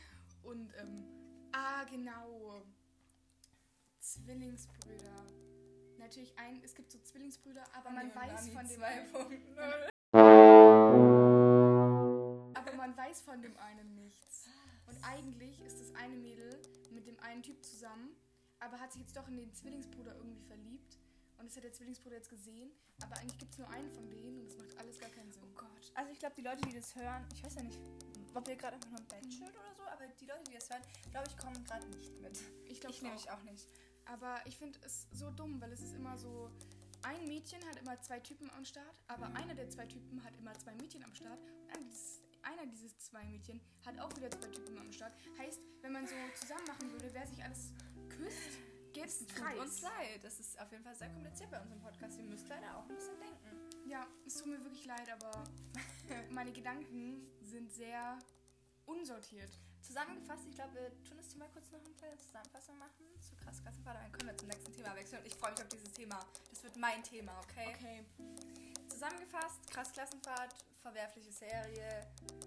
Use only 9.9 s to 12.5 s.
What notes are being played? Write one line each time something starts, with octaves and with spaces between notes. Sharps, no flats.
A2
B2